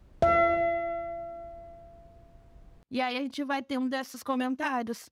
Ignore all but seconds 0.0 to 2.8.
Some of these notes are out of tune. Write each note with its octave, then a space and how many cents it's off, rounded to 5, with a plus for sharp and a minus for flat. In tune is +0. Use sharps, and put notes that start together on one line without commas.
E5 +45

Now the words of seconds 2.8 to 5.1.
E aí a gente vai ter um desses comentários.